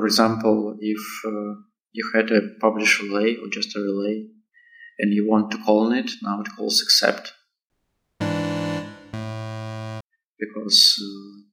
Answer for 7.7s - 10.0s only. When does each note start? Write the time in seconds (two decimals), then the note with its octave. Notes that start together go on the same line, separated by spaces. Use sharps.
8.20 G#2 E3 D4
9.13 A2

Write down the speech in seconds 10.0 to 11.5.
because uh,